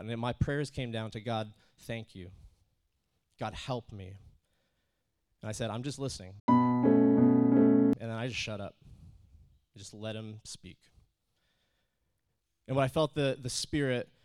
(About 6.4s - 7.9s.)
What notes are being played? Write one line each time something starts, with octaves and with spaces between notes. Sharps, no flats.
B2 B5
A3 C#4
B2
A3 C#4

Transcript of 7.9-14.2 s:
And then I just shut up. Just let him speak. And what I felt the, the Spirit